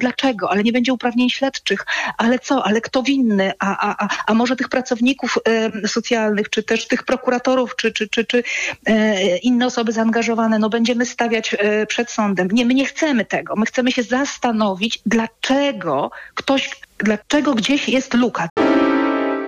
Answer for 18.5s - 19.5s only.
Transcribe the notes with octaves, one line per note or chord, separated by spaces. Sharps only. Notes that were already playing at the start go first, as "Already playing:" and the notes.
C4 C#4 D#4 E4 G4 A4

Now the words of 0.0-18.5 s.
dlaczego, ale nie będzie uprawnień śledczych, ale co, ale kto winny, a, a, a, a może tych pracowników e, socjalnych, czy też tych prokuratorów, czy, czy, czy, czy e, inne osoby zaangażowane, no będziemy stawiać e, przed sądem. Nie, my nie chcemy tego. My chcemy się zastanowić, dlaczego ktoś Dlaczego gdzieś jest luka?